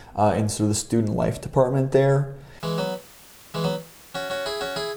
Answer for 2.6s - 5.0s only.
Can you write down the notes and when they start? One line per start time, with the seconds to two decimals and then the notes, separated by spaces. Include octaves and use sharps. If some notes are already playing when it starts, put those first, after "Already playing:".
2.63 E3 G#3
2.78 F#3 B3
3.54 E3 G#3
3.64 F#3 B3
4.15 C#4 F#4
4.30 C#4 F#4
4.46 E4 G#4
4.61 C#4 F#4
4.76 E4 G#4